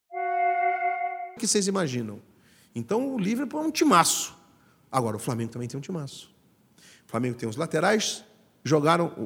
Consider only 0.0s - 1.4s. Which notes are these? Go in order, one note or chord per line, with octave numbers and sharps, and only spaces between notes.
F#4 F5 F#5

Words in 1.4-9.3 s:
que vocês imaginam. Então o Liverpool é um timaço. Agora, o Flamengo também tem um timaço. O Flamengo tem os laterais, jogaram.